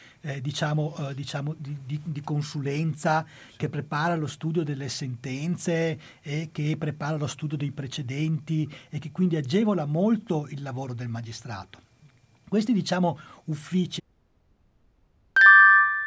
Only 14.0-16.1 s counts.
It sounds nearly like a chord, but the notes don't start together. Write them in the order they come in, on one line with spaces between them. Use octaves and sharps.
G6 A6 D6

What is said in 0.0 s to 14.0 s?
eh, diciamo, eh, diciamo di, di, di, consulenza che prepara lo studio delle sentenze e che prepara lo studio dei precedenti e che quindi agevola molto il lavoro del magistrato. Questi diciamo, uffici